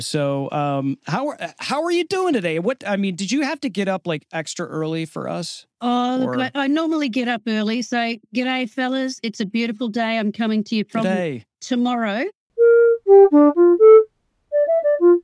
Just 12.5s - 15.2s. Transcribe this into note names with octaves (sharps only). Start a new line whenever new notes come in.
A#4
G4
D4
F4
A4
D5
E5
D5
F4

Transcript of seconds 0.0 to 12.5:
So, um, how how are you doing today? What I mean, did you have to get up like extra early for us? Oh, look, I, I, normally get up early. So, g'day, fellas. It's a beautiful day. I'm coming to you from Today. tomorrow,